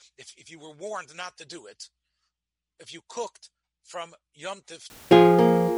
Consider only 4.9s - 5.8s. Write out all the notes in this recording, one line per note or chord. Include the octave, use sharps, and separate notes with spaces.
F3 F4 G#4
A#3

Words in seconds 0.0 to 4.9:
if, if you were warned not to do it? If you cooked from Yom Tif